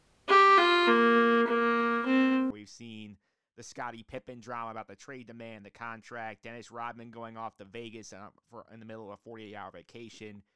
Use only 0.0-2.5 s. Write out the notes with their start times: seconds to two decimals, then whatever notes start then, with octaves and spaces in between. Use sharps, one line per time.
0.29 G4
0.58 F4
0.87 A#3
1.48 A#3
2.07 C4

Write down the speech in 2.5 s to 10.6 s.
We've seen the Scottie Pippen drama about the trade demand, the contract, Dennis Rodman going off to Vegas uh, for in the middle of a 48 hour vacation.